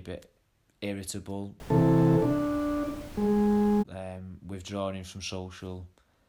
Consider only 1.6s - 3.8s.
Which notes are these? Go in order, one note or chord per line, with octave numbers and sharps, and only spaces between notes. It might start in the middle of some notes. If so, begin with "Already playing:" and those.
C3 E3 A4
D4
G#3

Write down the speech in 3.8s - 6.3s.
um, withdrawing from social